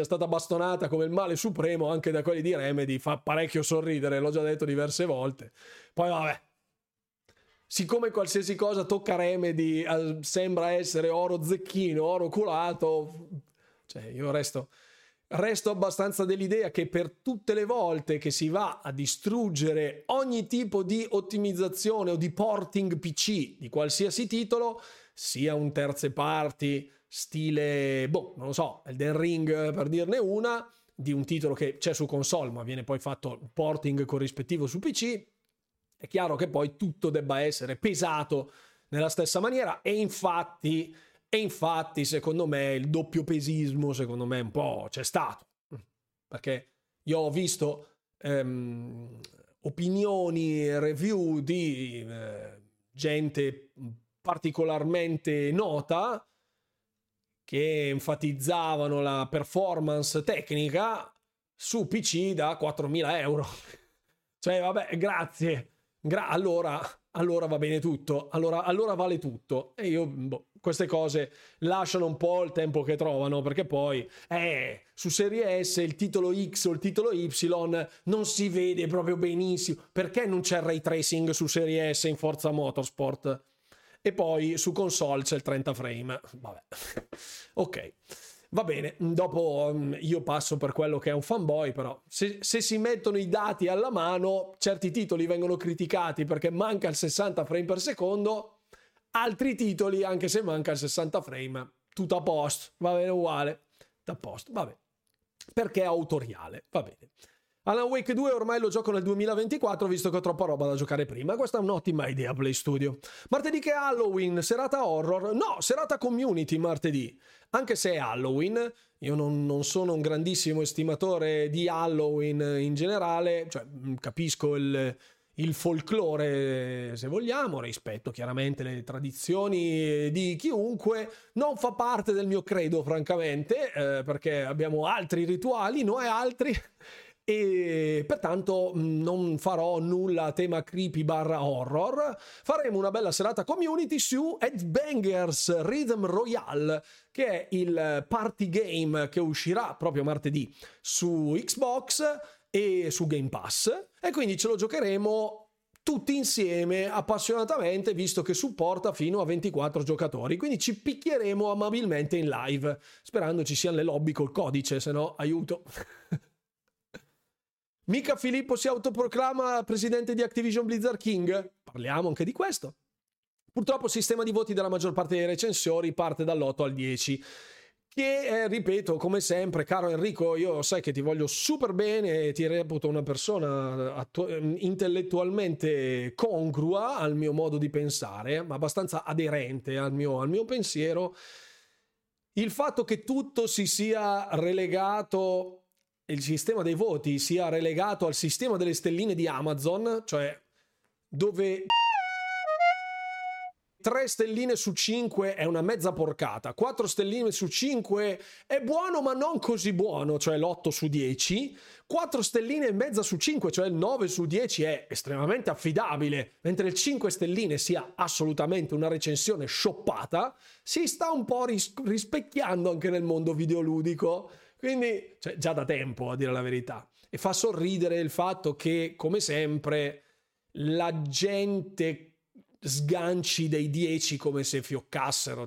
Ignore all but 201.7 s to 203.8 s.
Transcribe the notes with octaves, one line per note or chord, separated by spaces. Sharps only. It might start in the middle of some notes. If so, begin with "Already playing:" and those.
Already playing: A#5
F#5
D#5
F5
F#5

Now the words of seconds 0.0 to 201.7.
stata bastonata come il male supremo anche da quelli di Remedy fa parecchio sorridere, l'ho già detto diverse volte. Poi vabbè, siccome qualsiasi cosa tocca Remedy eh, sembra essere oro zecchino, oro culato, cioè io resto resto abbastanza dell'idea che per tutte le volte che si va a distruggere ogni tipo di ottimizzazione o di porting PC di qualsiasi titolo, sia un terze parti stile, boh, non lo so, Elden Ring per dirne una, di un titolo che c'è su console ma viene poi fatto porting corrispettivo su PC, è chiaro che poi tutto debba essere pesato nella stessa maniera e infatti e infatti, secondo me, il doppio pesismo, secondo me, un po' c'è stato. Perché io ho visto ehm, opinioni, review di eh, gente particolarmente nota che enfatizzavano la performance tecnica su PC da 4.000 euro. cioè, vabbè, grazie. Gra- allora, allora va bene tutto, allora, allora vale tutto. E io, boh, queste cose lasciano un po' il tempo che trovano, perché poi, eh, su Serie S il titolo X o il titolo Y non si vede proprio benissimo. Perché non c'è il ray tracing su Serie S in Forza Motorsport? E poi su console c'è il 30 frame. Vabbè, ok. Va bene, dopo mm, io passo per quello che è un fanboy, però se, se, si mettono i dati alla mano, certi titoli vengono criticati perché manca il 60 frame per secondo, altri titoli, anche se manca il 60 frame, tutto a posto, va bene uguale, tutto a posto, va bene. Perché è autoriale, va bene. Alan Wake 2 ormai lo gioco nel 2024 visto che ho troppa roba da giocare prima. Questa è un'ottima idea Play Studio. Martedì che è Halloween, serata horror? No, serata community martedì. Anche se è Halloween, io non, non sono un grandissimo estimatore di Halloween in generale, cioè mm, capisco il, il folklore, se vogliamo, rispetto chiaramente le tradizioni di chiunque, non fa parte del mio credo, francamente, eh, perché abbiamo altri rituali, noi altri e pertanto mm, non farò nulla a tema creepy barra horror. Faremo una bella serata community su Headbangers Rhythm Royale, che è il party game che uscirà proprio martedì su Xbox e su Game Pass. E quindi ce lo giocheremo tutti insieme appassionatamente, visto che supporta fino a 24 giocatori. Quindi ci picchieremo amabilmente in live, sperando ci siano le lobby col codice, se no aiuto. Mica Filippo si autoproclama presidente di Activision Blizzard King? Parliamo anche di questo. Purtroppo il sistema di voti della maggior parte dei recensori parte dall'8 al 10 che eh, ripeto come sempre caro Enrico io sai che ti voglio super bene e ti reputo una persona attu- intellettualmente congrua al mio modo di pensare ma abbastanza aderente al mio, al mio pensiero. Il fatto che tutto si sia relegato il sistema dei voti sia relegato al sistema delle stelline di Amazon cioè dove